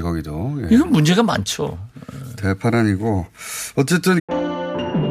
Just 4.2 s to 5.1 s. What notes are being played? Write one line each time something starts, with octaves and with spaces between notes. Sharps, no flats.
F3 C4 D4
F2 B2 F7
D3 G3